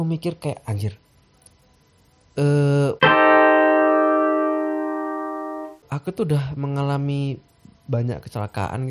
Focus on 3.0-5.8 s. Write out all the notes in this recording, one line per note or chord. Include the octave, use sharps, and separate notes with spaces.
D#4 G4 A4 C5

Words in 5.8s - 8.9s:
aku tuh udah mengalami banyak kecelakaan